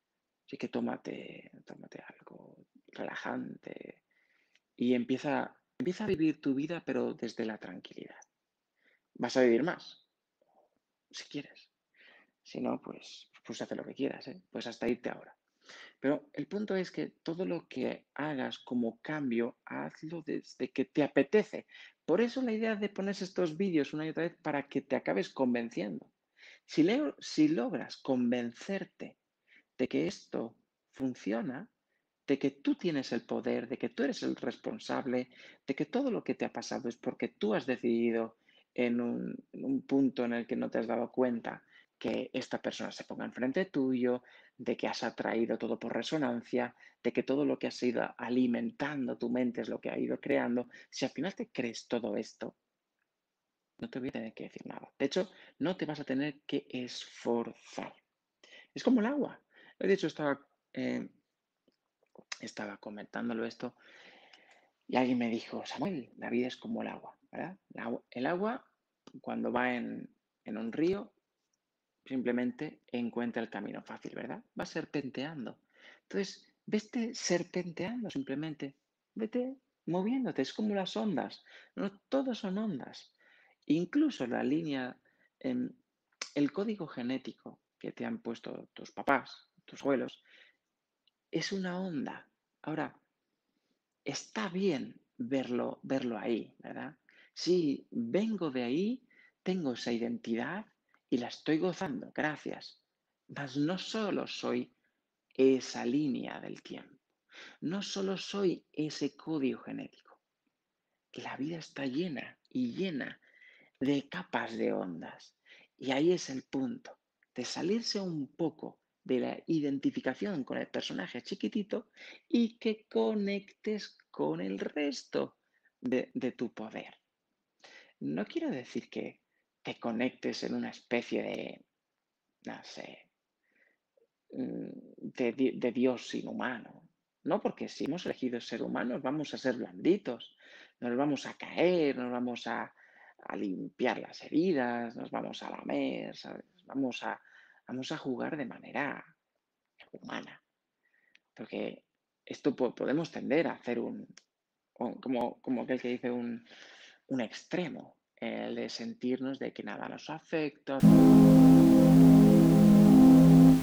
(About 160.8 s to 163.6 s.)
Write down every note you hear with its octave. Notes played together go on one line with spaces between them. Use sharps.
E3 G#3 C4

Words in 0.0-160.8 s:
Así que tómate, tómate algo relajante y empieza, empieza a vivir tu vida, pero desde la tranquilidad vas a vivir más, si quieres. Si no, pues, pues hace lo que quieras, ¿eh? pues hasta irte ahora. Pero el punto es que todo lo que hagas como cambio, hazlo desde que te apetece. Por eso la idea de poner estos vídeos una y otra vez para que te acabes convenciendo. Si, si logras convencerte de que esto funciona, de que tú tienes el poder, de que tú eres el responsable, de que todo lo que te ha pasado es porque tú has decidido en un, punto en el que no te has dado cuenta que esta persona se ponga enfrente tuyo, de que has atraído todo por resonancia, de que todo lo que has ido alimentando tu mente es lo que ha ido creando. Si al final te crees todo esto, no te voy a tener que decir nada. De hecho, no te vas a tener que esforzar. Es como el agua. De hecho, estaba, eh, estaba comentándolo esto y alguien me dijo, Samuel, la vida es como el agua, ¿verdad? El agua, cuando va en, en un río, simplemente encuentra el camino fácil, ¿verdad? Va serpenteando. Entonces, vete serpenteando simplemente. Vete moviéndote, es como las ondas. No todos son ondas. Incluso la línea, em, el código genético que te han puesto tus papás, tus abuelos, es una onda. Ahora, está bien verlo, verlo ahí, ¿verdad? Si vengo de ahí, tengo esa identidad y la estoy gozando, gracias. Mas no solo soy esa línea del tiempo, no solo soy ese código genético. La vida está llena y llena de capas de ondas. Y ahí es el punto, de salirse un poco de la identificación con el personaje chiquitito y que conectes con el resto de, tu poder. No quiero decir que te conectes en una especie de, no sé, mm, de, de Dios inhumano. No, porque si hemos elegido ser humanos vamos a ser blanditos, nos vamos a caer, nos vamos a, a limpiar las heridas, nos vamos a lamer, Vamos a, vamos a jugar de manera humana. Porque esto podemos tender a hacer un, como, como aquel que dice un, un extremo, el de sentirnos de que nada nos afecta,